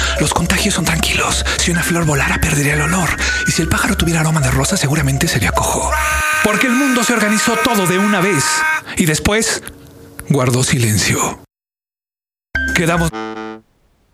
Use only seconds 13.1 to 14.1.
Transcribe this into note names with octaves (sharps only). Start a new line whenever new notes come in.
A2
A2